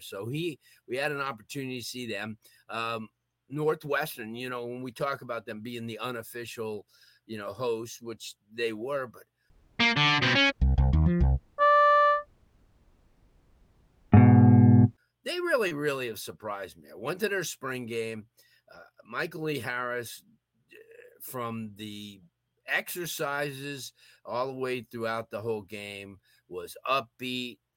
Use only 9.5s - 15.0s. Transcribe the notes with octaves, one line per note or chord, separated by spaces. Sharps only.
A#3
D3
B2 C4
C#4
C2
C2
D#2
F3
C2
D5
G#2 B2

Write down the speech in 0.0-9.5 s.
So he, we had an opportunity to see them. Um, Northwestern, you know, when we talk about them being the unofficial, you know, host, which they were, but